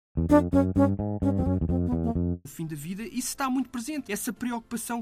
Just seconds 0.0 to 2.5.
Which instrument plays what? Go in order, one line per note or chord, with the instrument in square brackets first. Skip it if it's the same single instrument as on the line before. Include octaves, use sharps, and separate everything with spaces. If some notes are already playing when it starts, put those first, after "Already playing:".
[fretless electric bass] E2
[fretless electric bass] F2 [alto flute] D4
[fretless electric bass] F#2 [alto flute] C#4
[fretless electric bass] G2 [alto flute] C#4
[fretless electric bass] G#2
[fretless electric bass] G2 [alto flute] C#4
[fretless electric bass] F2 [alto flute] C4
[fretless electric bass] F#2 [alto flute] C#4
[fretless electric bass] E2
[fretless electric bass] F2 [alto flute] C4
[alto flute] B3
[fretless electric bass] E2
[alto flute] A#3
[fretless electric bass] F2